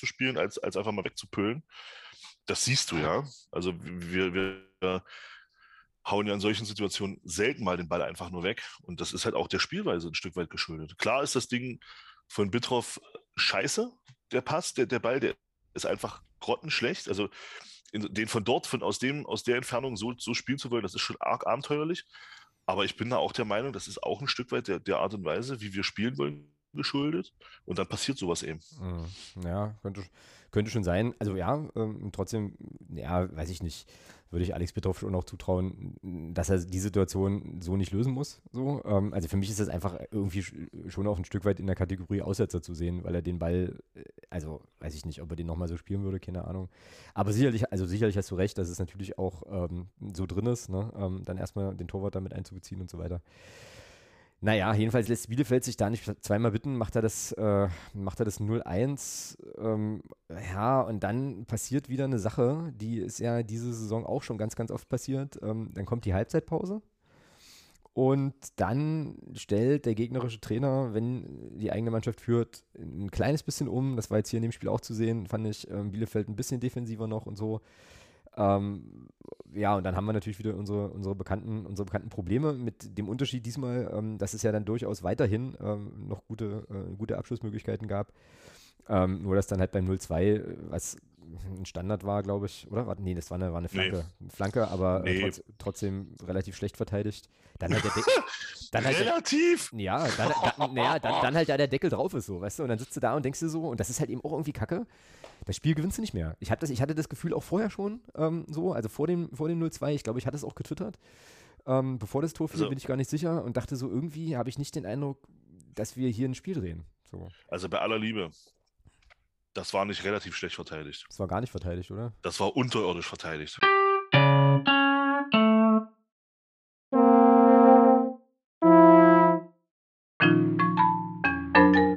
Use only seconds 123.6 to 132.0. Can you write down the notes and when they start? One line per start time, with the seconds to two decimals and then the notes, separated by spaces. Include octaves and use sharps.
123.63 G4
124.14 C#3 D5
124.67 C#4
125.34 A3
126.94 A#3 C4
128.63 F3 E4
130.20 A#2 D#3 F3 C#4 D#4 F4
130.59 F3 C#6
130.77 A5 B5
131.24 E2 C#4 G#6
131.55 F2 F#3 D4 A#4 C5 B5
131.74 A#4 G#5 A6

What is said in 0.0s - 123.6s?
zu spielen, als, als einfach mal wegzupüllen. Das siehst du ja. Also wir, wir hauen ja in solchen Situationen selten mal den Ball einfach nur weg. Und das ist halt auch der Spielweise ein Stück weit geschuldet. Klar ist das Ding von Bitroff scheiße, der Pass, der, der Ball, der ist einfach grottenschlecht. Also in, den von dort, von aus dem, aus der Entfernung so, so spielen zu wollen, das ist schon arg abenteuerlich. Aber ich bin da auch der Meinung, das ist auch ein Stück weit der, der Art und Weise, wie wir spielen wollen, geschuldet und dann passiert sowas eben. Hm. Ja, könnte, könnte schon sein. Also ja, ähm, trotzdem, ja, weiß ich nicht, würde ich Alex Petrov schon auch zutrauen, dass er die Situation so nicht lösen muss. So. Ähm, also für mich ist das einfach irgendwie schon auch ein Stück weit in der Kategorie Aussetzer zu sehen, weil er den Ball, äh, also weiß ich nicht, ob er den nochmal so spielen würde, keine Ahnung. Aber sicherlich, also sicherlich hast du recht, dass es natürlich auch ähm, so drin ist, ne? Ähm, dann erstmal den Torwart damit einzubeziehen und so weiter. Naja, jedenfalls lässt Bielefeld sich da nicht zweimal bitten, macht er das, äh, macht er das 0-1. Ähm, ja, und dann passiert wieder eine Sache, die ist ja diese Saison auch schon ganz, ganz oft passiert. Ähm, dann kommt die Halbzeitpause. Und dann stellt der gegnerische Trainer, wenn die eigene Mannschaft führt, ein kleines bisschen um. Das war jetzt hier in dem Spiel auch zu sehen, fand ich ähm, Bielefeld ein bisschen defensiver noch und so. Ähm, ja, und dann haben wir natürlich wieder unsere, unsere, bekannten, unsere bekannten Probleme mit dem Unterschied diesmal, ähm, dass es ja dann durchaus weiterhin ähm, noch gute, äh, gute Abschlussmöglichkeiten gab. Ähm, nur dass dann halt beim 0-2, was ein Standard war, glaube ich, oder? Nee, das war eine, war eine Flanke. Nee. Flanke, aber äh, nee. trotz, trotzdem relativ schlecht verteidigt. Dann halt der Deckel. Dann halt relativ? Der, ja, dann, dann, naja, dann, dann halt da der Deckel drauf ist, so, weißt du? Und dann sitzt du da und denkst dir so, und das ist halt eben auch irgendwie kacke. Das Spiel gewinnst du nicht mehr. Ich, hab das, ich hatte das Gefühl auch vorher schon ähm, so, also vor dem, vor dem 0-2, ich glaube, ich hatte es auch getwittert. Ähm, bevor das Tor fiel, also, bin ich gar nicht sicher und dachte so, irgendwie habe ich nicht den Eindruck, dass wir hier ein Spiel drehen. So. Also bei aller Liebe, das war nicht relativ schlecht verteidigt. Das war gar nicht verteidigt, oder? Das war unterirdisch verteidigt.